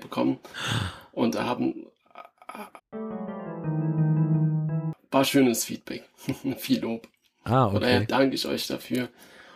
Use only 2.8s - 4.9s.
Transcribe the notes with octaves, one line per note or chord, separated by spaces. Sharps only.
G3 A3
F#3 G#3
F3 G3
F3
E3
D#3
E3
D#3
E3
D#3
E3